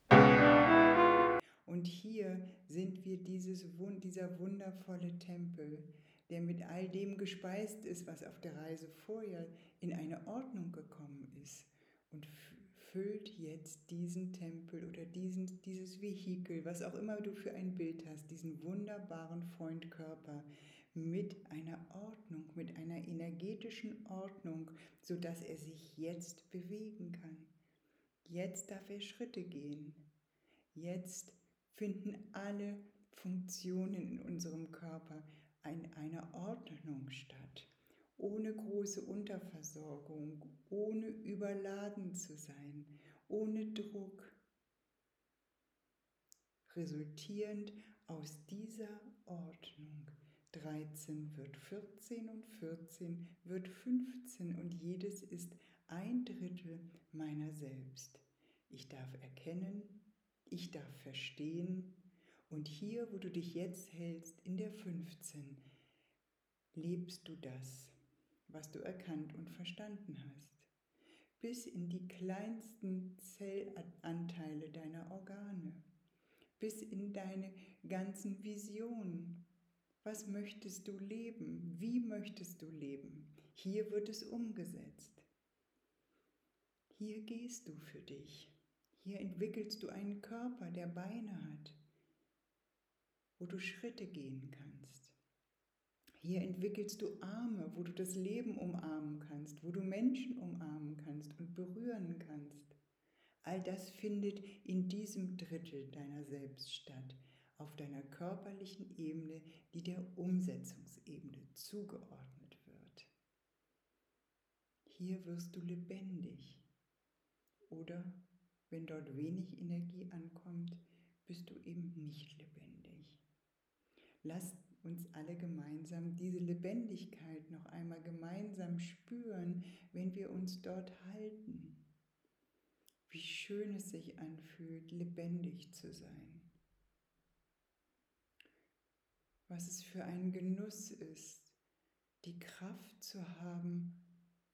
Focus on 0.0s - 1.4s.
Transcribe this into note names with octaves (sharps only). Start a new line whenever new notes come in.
C#2 B2 G#3 C#4
D4
E4
F4